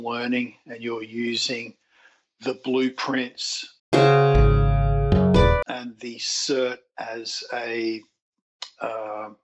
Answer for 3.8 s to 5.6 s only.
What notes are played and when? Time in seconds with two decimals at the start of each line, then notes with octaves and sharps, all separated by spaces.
3.93 C#3 F#4 C5
4.35 G#1
5.12 F#2
5.34 D#1 B4 D5